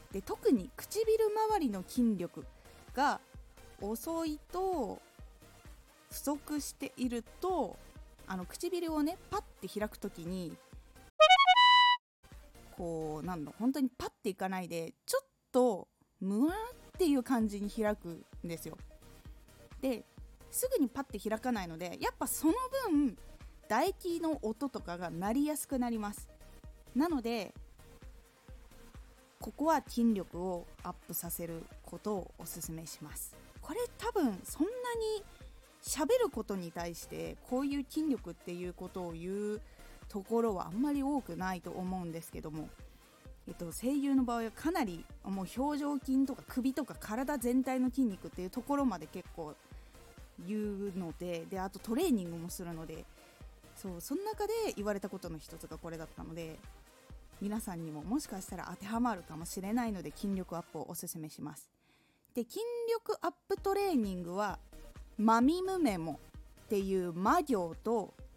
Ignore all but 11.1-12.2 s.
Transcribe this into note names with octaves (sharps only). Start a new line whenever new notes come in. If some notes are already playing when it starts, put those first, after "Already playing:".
D#5
F#5
C#6
F#5
B5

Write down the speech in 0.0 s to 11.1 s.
で特に唇周りの筋力が遅いと不足しているとあの唇をねパッて開く時に